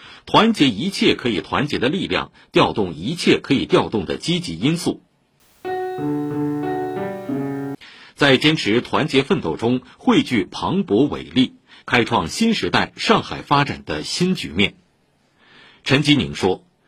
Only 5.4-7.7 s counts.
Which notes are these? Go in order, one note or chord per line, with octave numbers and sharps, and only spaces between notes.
F#4
D3
D3
F#4
G3
C#3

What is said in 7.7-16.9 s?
在坚持团结奋斗中汇聚磅礴伟力，开创新时代上海发展的新局面。陈吉宁说